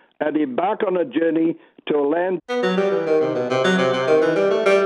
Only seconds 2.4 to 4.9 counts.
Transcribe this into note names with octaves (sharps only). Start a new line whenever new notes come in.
B3
F#3
G3
E3
D#3
C3
B2
C3
F#3
C3
C3
D#3
E3
G3
A3
G3